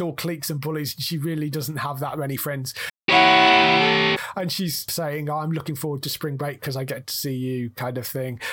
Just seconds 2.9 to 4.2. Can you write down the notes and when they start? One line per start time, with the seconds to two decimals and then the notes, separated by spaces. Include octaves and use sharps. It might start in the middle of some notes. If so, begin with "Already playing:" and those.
3.09 E4 G4 C#5 F#5
3.79 A4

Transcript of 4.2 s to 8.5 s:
And she's saying, oh, I'm looking forward to spring break because I get to see you kind of thing.